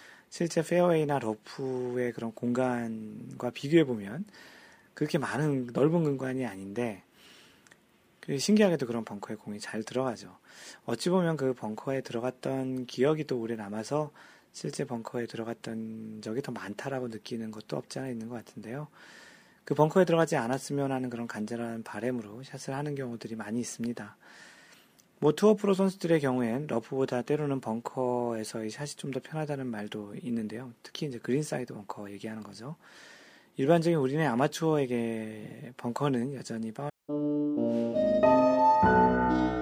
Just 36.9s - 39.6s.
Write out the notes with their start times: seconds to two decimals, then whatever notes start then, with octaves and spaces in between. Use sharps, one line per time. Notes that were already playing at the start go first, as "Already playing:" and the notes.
37.09 D3
37.56 A#2
37.94 G#1 D#5
38.23 C3 D#5 A5
38.82 B1 B2 F#6
39.29 D#4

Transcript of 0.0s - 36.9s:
실제 페어웨이나 러프의 그런 공간과 비교해 보면 그렇게 많은 넓은 공간이 아닌데 그 신기하게도 그런 벙커에 공이 잘 들어가죠. 어찌 보면 그 벙커에 들어갔던 기억이 또 오래 남아서 실제 벙커에 들어갔던 적이 더 많다라고 느끼는 것도 없지 않아 있는 것 같은데요. 그 벙커에 들어가지 않았으면 하는 그런 간절한 바램으로 샷을 하는 경우들이 많이 있습니다. 뭐 투어 프로 선수들의 경우엔 러프보다 때로는 벙커에서의 샷이 좀 더 편하다는 말도 있는데요. 특히 이제 그린 사이드 벙커 얘기하는 거죠. 일반적인 우리네 아마추어에게 벙커는 여전히